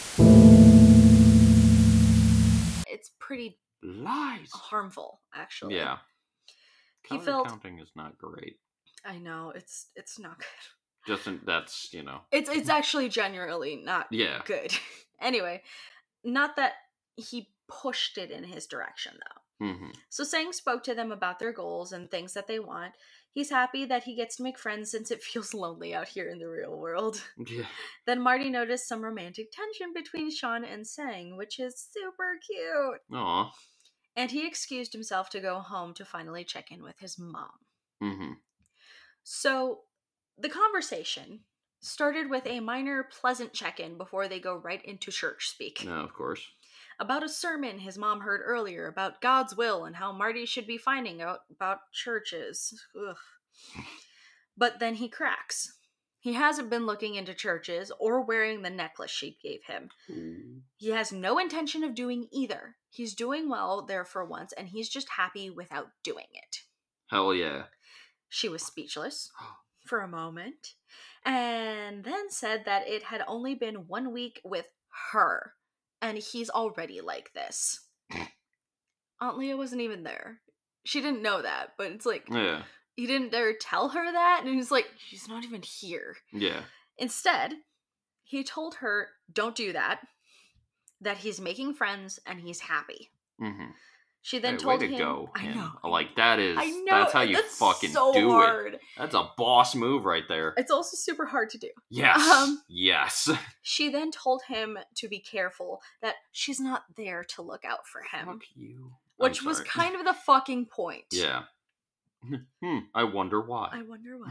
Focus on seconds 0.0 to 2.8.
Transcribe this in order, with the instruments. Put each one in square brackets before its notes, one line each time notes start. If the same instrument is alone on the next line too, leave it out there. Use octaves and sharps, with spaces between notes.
[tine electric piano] A#1 D#2 A2 E3 F3 A3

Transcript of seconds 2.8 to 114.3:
It's pretty Lies. harmful, actually. Yeah. He Calorie felt- counting is not great. I know, it's it's not good. Doesn't that's you know. It's it's actually generally not Yeah. good. anyway, not that he pushed it in his direction though. hmm So Sang spoke to them about their goals and things that they want. He's happy that he gets to make friends since it feels lonely out here in the real world. Yeah. Then Marty noticed some romantic tension between Sean and Sang, which is super cute. Aw. And he excused himself to go home to finally check in with his mom. hmm So the conversation started with a minor pleasant check in before they go right into church speak. No, of course. About a sermon his mom heard earlier about God's will and how Marty should be finding out about churches. Ugh. But then he cracks. He hasn't been looking into churches or wearing the necklace she gave him. Ooh. He has no intention of doing either. He's doing well there for once, and he's just happy without doing it. Hell yeah. She was speechless for a moment and then said that it had only been one week with her and he's already like this. Aunt Leah wasn't even there. She didn't know that, but it's like Yeah. he didn't dare tell her that and he's like, she's not even here. Yeah. Instead, he told her, don't do that, that he's making friends and he's happy. hmm She then Hey, told way to him, go. I know. Like that is. I know. That's how you that's fucking so do it. That's a boss move right there. It's also super hard to do. Yes. Um, yes. She then told him to be careful, that she's not there to look out for him. Fuck you. Which was kind of the fucking point. Yeah. Hmm. I wonder why. I wonder why.